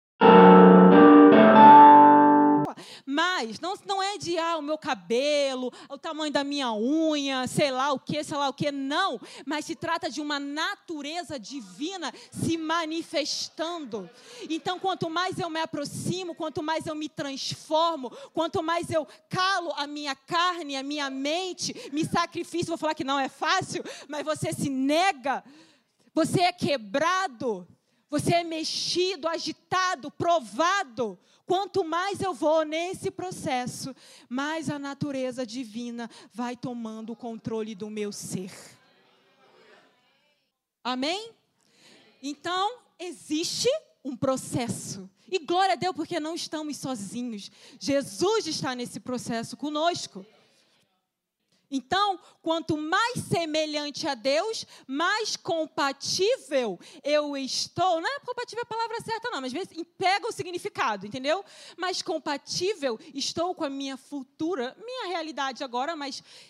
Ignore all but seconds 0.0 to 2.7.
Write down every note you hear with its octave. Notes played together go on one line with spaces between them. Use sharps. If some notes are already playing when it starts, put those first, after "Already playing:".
G2 F#3 A3 C4 A4 A#4
D4 G4 A#4
A3 C4 G4 C#5 E5
D3 G3 A5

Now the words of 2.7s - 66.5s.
lá. Mas não, não é de, ah, o meu cabelo, o tamanho da minha unha, sei lá o que, sei lá o que, não. Mas se trata de uma natureza divina se manifestando. Então, quanto mais eu me aproximo, quanto mais eu me transformo, quanto mais eu calo a minha carne, a minha mente, me sacrifício, vou falar que não é fácil, mas você se nega, você é quebrado, você é mexido, agitado, provado. Quanto mais eu vou nesse processo, mais a natureza divina vai tomando o controle do meu ser. Amém? Então, existe um processo. E glória a Deus, porque não estamos sozinhos. Jesus está nesse processo conosco. Então, quanto mais semelhante a Deus, mais compatível eu estou. Não é compatível a palavra certa, não, mas às vezes pega o significado, entendeu? Mais compatível estou com a minha futura, minha realidade agora, mas